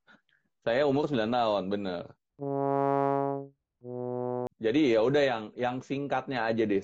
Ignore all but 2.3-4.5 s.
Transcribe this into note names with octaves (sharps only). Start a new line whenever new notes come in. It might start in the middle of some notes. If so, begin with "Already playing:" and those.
C#3
B2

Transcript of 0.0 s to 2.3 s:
Saya umur 9 tahun, bener.